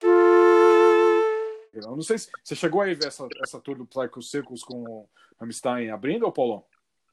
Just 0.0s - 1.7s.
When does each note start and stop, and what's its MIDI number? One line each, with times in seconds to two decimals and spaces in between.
0.03 1.18 65
0.03 1.62 69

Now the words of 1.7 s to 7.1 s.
Eu não sei se você chegou aí ver essa, essa tour do Psycho Circus com o Hamstein abrindo, ou Paulão?